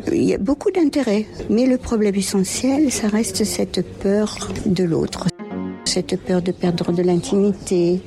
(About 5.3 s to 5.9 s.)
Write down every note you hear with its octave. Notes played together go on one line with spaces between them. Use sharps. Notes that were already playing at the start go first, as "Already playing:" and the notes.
Already playing: F3
G#3
F#2 F#3 A#3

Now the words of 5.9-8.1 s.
cette peur de perdre de l'intimité.